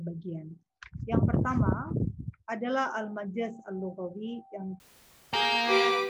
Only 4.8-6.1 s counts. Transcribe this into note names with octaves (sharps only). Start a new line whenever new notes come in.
A#3 G#4 G6
G4 B4 D6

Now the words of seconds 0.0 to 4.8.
bagian. Yang pertama adalah al-majaz al-lughawi, yang